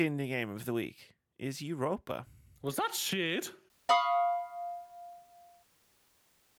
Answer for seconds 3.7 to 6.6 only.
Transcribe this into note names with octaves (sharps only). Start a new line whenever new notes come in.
F5 B5 C#6 D#6